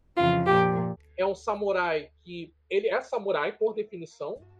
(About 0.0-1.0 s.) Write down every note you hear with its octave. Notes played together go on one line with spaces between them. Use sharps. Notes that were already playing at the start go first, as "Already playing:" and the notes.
F2 C#3 E3 F4
A#2 F3 G4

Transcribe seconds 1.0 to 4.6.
é um samurai que ele é samurai por definição,